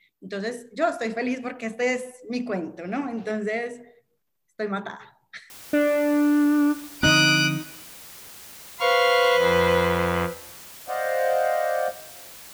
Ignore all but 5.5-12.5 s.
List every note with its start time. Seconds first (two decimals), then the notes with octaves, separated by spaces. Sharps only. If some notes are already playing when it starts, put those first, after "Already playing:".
5.73 D4
7.03 D3 F3 C4 D#4 D#6 F#6 D7
8.80 B4 C5 F5 C#6 F6
9.36 F2
10.89 C5 D5 D#5 F5 F#5